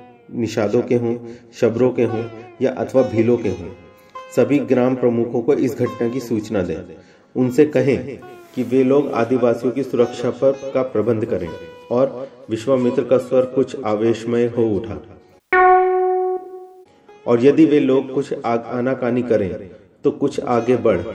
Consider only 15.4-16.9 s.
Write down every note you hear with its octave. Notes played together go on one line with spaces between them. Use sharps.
F#4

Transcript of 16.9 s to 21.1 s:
और यदि वे लोग कुछ आनाकानी करें तो कुछ आगे बढ़